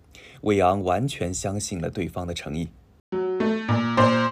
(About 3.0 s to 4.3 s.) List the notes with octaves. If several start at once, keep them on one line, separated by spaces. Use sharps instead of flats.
F#3
A3
A#2
A#2 C5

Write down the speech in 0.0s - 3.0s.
魏昂完全相信了对方的诚意，